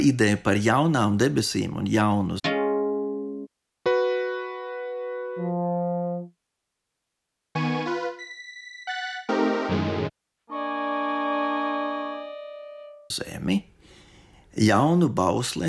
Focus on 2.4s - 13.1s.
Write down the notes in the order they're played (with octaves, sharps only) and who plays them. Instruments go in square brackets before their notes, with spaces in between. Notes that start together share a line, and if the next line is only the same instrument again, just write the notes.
[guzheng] G#3 C#4 F4
[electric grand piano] F#4 B4
[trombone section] F3
[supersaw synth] D#3 B3 G#5 C#6 D#7
F4 B4
B6
F#5 F#6 A6 B6
A3 C4 D#4 G4 A#4
F#2 A2 D#3 G#3
[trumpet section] A#3 G#5 D6 [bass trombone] D4 [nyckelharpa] D5 D#5 [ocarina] C#6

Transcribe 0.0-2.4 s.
ideju par jaunām debesīm un jaunu